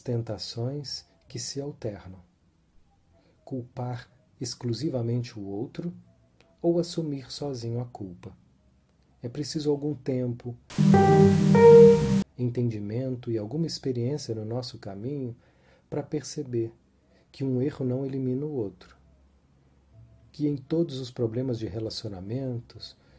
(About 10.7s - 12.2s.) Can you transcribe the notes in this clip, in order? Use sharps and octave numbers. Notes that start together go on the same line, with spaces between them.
D#3 G3
G2 G4
D#3 G3
G2
D#3 G3
G2 A#4
D#3 G3
C2
C3 D#3 G3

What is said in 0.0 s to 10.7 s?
tentações que se alternam: culpar exclusivamente o outro ou assumir sozinho a culpa. É preciso algum tempo,